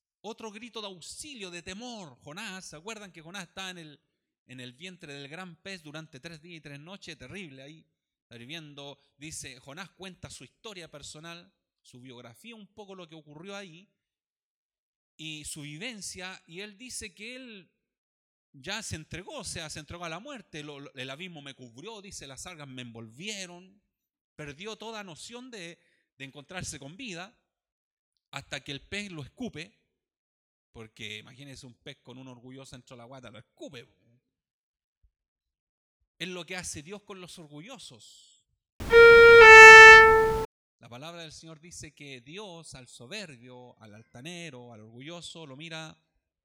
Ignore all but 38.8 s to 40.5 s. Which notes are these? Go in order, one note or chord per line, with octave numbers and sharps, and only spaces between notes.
A#4
A4